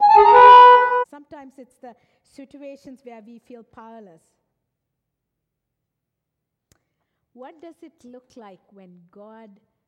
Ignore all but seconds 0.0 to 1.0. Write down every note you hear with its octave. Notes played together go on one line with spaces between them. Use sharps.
G#5
A5
G#4
A#5
B4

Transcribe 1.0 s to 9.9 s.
Sometimes it's the situations where we feel powerless. What does it look like when God